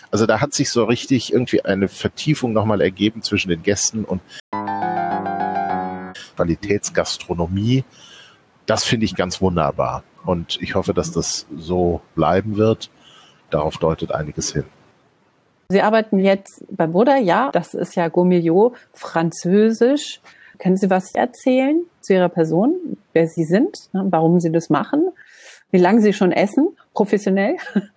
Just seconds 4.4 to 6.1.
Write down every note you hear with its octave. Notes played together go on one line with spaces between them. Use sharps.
G#2 A5 B5
G5 A5
F3 F#5 G#5
F5 G5
G2 F#5 G#5
F5 G5
G2 F#5 G#5
F5 G5
F#2 F#5 G#5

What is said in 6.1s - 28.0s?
Qualitätsgastronomie. Das finde ich ganz wunderbar. Und ich hoffe, dass das so bleiben wird. Darauf deutet einiges hin. Sie arbeiten jetzt bei Buddha, ja, das ist ja Gourmillot, französisch. Können Sie was erzählen zu Ihrer Person, wer Sie sind, ne, warum Sie das machen, wie lange Sie schon essen, professionell